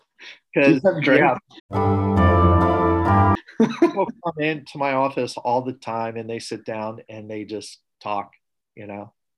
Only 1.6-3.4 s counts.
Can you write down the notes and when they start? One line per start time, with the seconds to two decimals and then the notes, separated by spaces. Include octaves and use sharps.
1.72 G2 G3 D4 A4 E5
2.16 F2 E4 A4 D5 F5
2.61 E4 A4 D5 F5
3.05 G2 A#3 E4 G4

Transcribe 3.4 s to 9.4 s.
people come into my office all the time and they sit down and they just talk, you know,